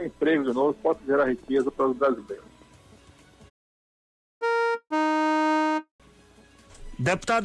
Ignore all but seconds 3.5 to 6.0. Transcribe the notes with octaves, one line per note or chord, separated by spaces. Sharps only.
A#4
D#4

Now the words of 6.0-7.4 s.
Deputado,